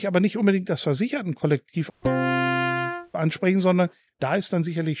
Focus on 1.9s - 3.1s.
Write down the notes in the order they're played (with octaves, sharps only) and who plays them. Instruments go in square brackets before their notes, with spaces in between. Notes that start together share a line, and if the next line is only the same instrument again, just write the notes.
[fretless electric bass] C3 C4 [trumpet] F4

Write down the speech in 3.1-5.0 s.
ansprechen, sondern da ist dann sicherlich